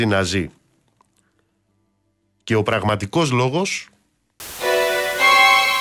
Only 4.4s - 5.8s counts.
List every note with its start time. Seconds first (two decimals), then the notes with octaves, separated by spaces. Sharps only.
4.59 F#4 B4 D5 E5
5.19 C#5 G5 C6 C#6 E6 C7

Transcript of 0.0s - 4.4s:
να ζει. Και ο πραγματικός λόγος